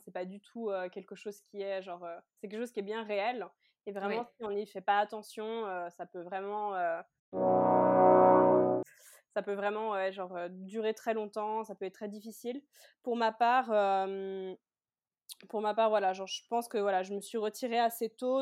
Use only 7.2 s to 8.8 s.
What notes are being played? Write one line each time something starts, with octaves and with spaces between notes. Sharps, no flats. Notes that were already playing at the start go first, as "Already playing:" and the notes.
F#2 B2 F#3 D#4